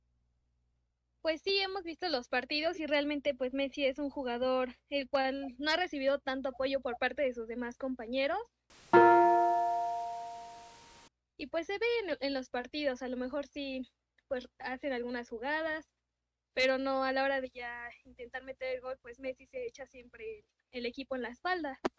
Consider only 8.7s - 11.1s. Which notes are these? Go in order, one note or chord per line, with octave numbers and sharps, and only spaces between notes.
F4 A#4 A#5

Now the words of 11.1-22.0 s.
y pues se ve en, los partidos, a lo mejor sí pues hacen algunas jugadas, pero no a la hora de ya intentar meter el gol, pues Messi se echa siempre el equipo en la espalda